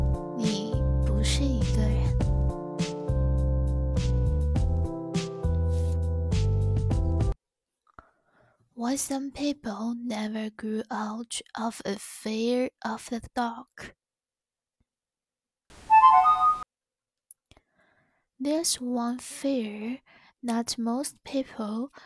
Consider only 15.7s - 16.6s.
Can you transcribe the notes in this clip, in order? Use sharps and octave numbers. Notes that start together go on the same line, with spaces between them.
A5
C6
F#5
D#6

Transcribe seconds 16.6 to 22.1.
There's one fear that most people